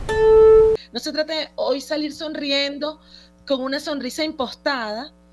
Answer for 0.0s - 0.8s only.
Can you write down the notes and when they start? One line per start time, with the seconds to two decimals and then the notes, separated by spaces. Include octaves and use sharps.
0.09 A4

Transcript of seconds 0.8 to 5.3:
No se trata de hoy salir sonriendo con una sonrisa impostada,